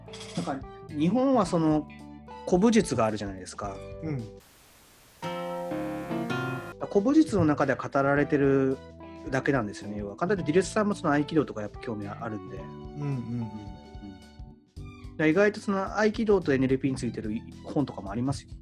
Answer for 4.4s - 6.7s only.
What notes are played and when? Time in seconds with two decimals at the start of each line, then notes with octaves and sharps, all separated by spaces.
5.22 F3 C4 A#5 E6
5.71 C#2 D#4
6.10 C#3 F3 A#3 E4
6.30 A1 C3 F4 F#4 D#7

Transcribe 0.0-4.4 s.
なんか日本はその古武術があるじゃないですか。うんうん